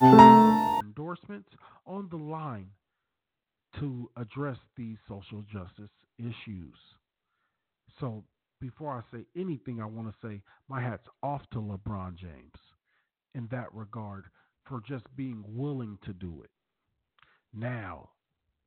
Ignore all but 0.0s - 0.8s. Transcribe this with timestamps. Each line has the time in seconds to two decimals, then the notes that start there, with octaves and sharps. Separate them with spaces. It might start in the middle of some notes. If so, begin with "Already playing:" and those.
Already playing: C3 A5
0.12 A3
0.19 A#5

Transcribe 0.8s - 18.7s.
endorsements on the line to address these social justice issues. So before I say anything, I want to say my hat's off to LeBron James in that regard for just being willing to do it. Now,